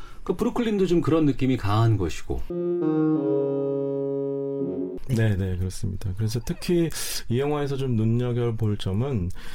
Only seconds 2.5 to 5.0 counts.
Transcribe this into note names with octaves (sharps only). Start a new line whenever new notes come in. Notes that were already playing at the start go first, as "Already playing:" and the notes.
Already playing: F3
D#3
C#3
F2
F#2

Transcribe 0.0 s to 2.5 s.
그 브루클린도 좀 그런 느낌이 강한 것이고.